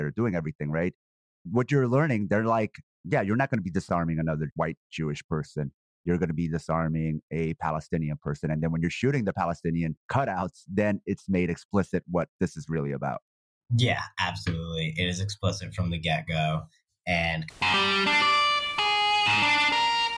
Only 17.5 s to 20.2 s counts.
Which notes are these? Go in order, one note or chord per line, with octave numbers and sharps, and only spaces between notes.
F#2
G3
D4
D5
G#4
G#2
D4
A#4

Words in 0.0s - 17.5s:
they're doing everything right, what you're learning, they're like, yeah, you're not going to be disarming another white Jewish person. You're going to be disarming a Palestinian person. And then when you're shooting the Palestinian cutouts, then it's made explicit what this is really about. Yeah, absolutely. It is explicit from the get go. And